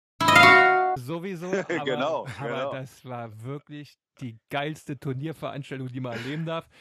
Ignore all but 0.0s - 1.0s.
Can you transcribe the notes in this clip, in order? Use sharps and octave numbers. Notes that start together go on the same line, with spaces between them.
E4
D#5
F5
F#4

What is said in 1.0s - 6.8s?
Sowieso, aber, Genau, aber genau. das war wirklich die geilste Turnierveranstaltung, die man erleben darf.